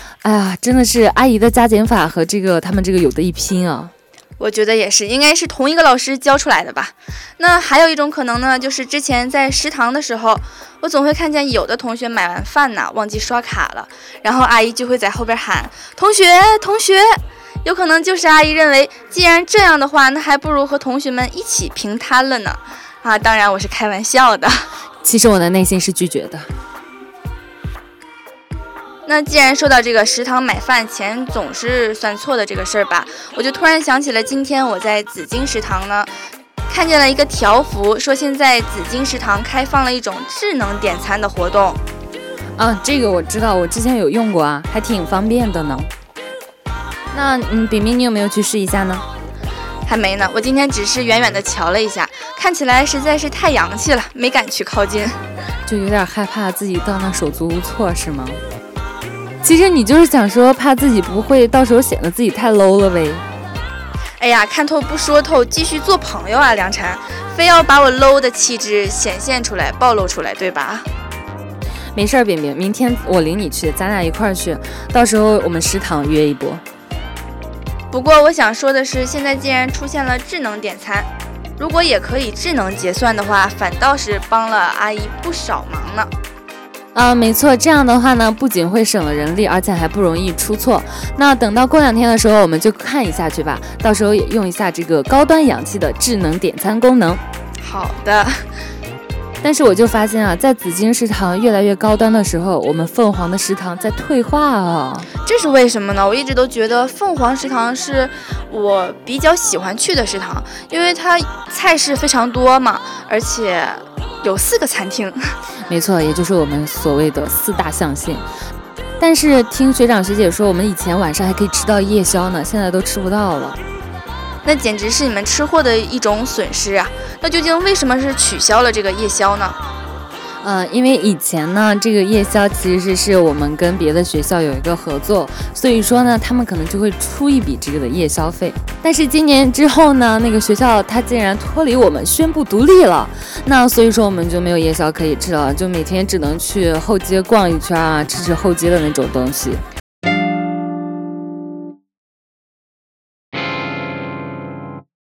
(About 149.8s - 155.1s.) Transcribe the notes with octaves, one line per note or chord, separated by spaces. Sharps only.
F3 G3 D4 F5
G2 C#3 E3 F3 C4 F4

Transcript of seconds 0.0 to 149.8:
哎呀，真的是阿姨的加减法和这个他们这个有的一拼啊。我觉得也是，应该是同一个老师教出来的吧。那还有一种可能呢，就是之前在食堂的时候，我总会看见有的同学买完饭呢忘记刷卡了，然后阿姨就会在后边喊：“同学，同学。”有可能就是阿姨认为，既然这样的话，那还不如和同学们一起平摊了呢。啊，当然我是开玩笑的。其实我的内心是拒绝的。那既然说到这个食堂买饭钱总是算错的这个事儿吧，我就突然想起了今天我在紫金食堂呢，看见了一个条幅，说现在紫金食堂开放了一种智能点餐的活动。啊，这个我知道，我之前有用过啊，还挺方便的呢。那嗯，饼饼你有没有去试一下呢？还没呢，我今天只是远远的瞧了一下，看起来实在是太洋气了，没敢去靠近，就有点害怕自己到那手足无措，是吗？其实你就是想说，怕自己不会，到时候显得自己太 low 了呗。哎呀，看透不说透，继续做朋友啊，梁晨，非要把我 low 的气质显现出来、暴露出来，对吧？没事儿，饼饼，明天我领你去，咱俩一块儿去，到时候我们食堂约一波。不过我想说的是，现在既然出现了智能点餐，如果也可以智能结算的话，反倒是帮了阿姨不少忙呢。啊，没错，这样的话呢，不仅会省了人力，而且还不容易出错。那等到过两天的时候，我们就看一下去吧，到时候也用一下这个高端氧气的智能点餐功能。好的。但是我就发现啊，在紫金食堂越来越高端的时候，我们凤凰的食堂在退化啊。这是为什么呢？我一直都觉得凤凰食堂是我比较喜欢去的食堂，因为它菜式非常多嘛，而且有四个餐厅。没错，也就是我们所谓的四大象限。但是听学长学姐说，我们以前晚上还可以吃到夜宵呢，现在都吃不到了。那简直是你们吃货的一种损失啊！那究竟为什么是取消了这个夜宵呢？嗯，因为以前呢，这个夜宵其实是我们跟别的学校有一个合作，所以说呢，他们可能就会出一笔这个的夜宵费。但是今年之后呢，那个学校它竟然脱离我们，宣布独立了，那所以说我们就没有夜宵可以吃了，就每天只能去后街逛一圈啊，吃吃后街的那种东西。